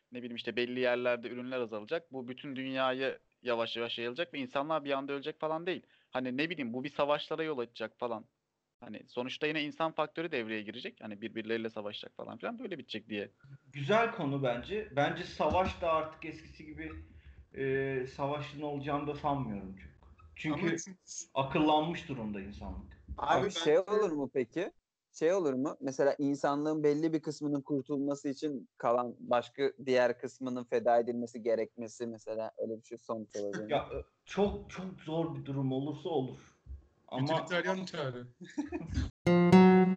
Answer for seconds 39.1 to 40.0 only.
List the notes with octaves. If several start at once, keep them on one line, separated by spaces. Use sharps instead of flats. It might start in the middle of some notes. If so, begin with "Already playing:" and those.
F3
F#3